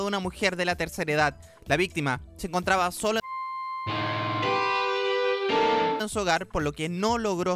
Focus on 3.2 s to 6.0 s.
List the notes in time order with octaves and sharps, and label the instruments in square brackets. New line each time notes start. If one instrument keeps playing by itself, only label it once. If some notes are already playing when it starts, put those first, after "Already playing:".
[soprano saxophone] C6
[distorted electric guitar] A2 D#4
[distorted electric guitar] G4 [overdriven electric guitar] B4
[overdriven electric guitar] A#3 [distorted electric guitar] C#4 D#4 [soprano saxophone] A4